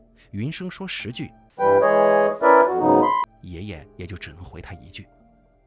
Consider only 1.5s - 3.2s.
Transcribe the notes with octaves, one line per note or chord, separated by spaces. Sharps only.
G2 E3 G3 B4 G5
E3 G#3 G#4 C#5 D#5
C#4 E4 A#4 B4 D5 E5
F2 F#4
G#2 C#3 F#3 B3 D#4
B5 C6